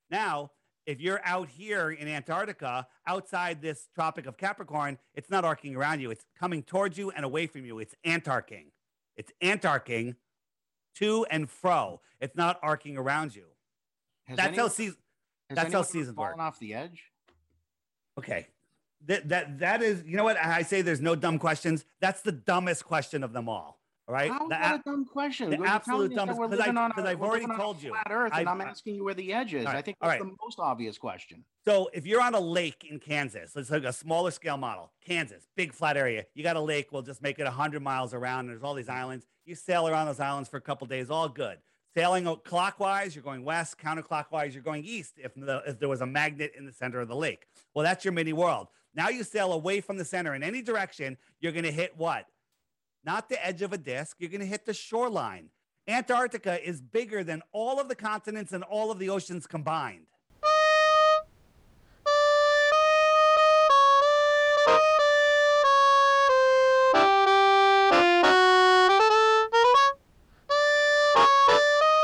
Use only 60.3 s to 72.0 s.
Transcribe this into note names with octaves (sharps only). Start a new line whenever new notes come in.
D#5
D5
D#5
D#5
C#5
D5
D5
A#4 C5 D#5
D5
C#5
C5
D4 E4 G4
G4
C4 D4 F4
C#4 D#4 F#4
G4
A4
A4
A#4
B4
C#5
D5
G#4 A#4 C#5
A4 B4 D5
D#5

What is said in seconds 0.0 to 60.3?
Now, if you're out here in Antarctica, outside this Tropic of Capricorn, it's not arcing around you. It's coming towards you and away from you. It's antarcing. It's antarcing to and fro. It's not arcing around you. Has That's how anyone- season. has that's how seasons fallen work. off the edge. Okay. That that that is, you know what? I say there's no dumb questions. That's the dumbest question of them all. All right. How is The that a- dumb question? the absolute telling us that dumbest- we're 'cause I- living on a- 'cause I've already told you. Flat Earth, and I've- I'm asking you where the edge is. Right, I think that's right. the most obvious question. So if you're on a lake in Kansas, let's take a smaller scale model. Kansas, big flat area. You got a lake. We'll just make it 100 miles around. And there's all these islands. You sail around those islands for a couple days, all good. Sailing clockwise, you're going west. Counterclockwise, you're going east. If the, if there was a magnet in the center of the lake, well, that's your mini world. Now you sail away from the center in any direction. You're going to hit what? Not the edge of a disc. You're going to hit the shoreline. Antarctica is bigger than all of the continents and all of the oceans combined.